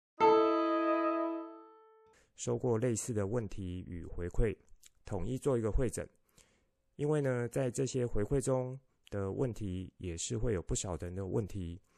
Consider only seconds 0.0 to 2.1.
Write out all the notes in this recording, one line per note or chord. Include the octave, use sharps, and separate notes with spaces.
E4 A4 D#5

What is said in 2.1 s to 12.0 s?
收过类似的问题与回馈，统一做一个会诊。因为呢，在这些回馈中的问题也是会有不少人的问题，